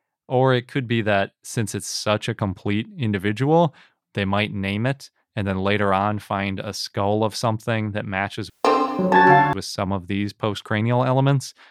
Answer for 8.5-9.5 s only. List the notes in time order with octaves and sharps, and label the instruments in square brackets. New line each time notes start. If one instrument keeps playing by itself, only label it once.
[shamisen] D3 C4
[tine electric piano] F#3
[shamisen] C#4 [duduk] F#4 [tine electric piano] A5 G#6 A6
[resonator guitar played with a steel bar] D3 F5 [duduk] F#4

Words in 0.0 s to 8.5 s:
Or it could be that since it's such a complete individual, they might name it and then later on find a skull of something that matches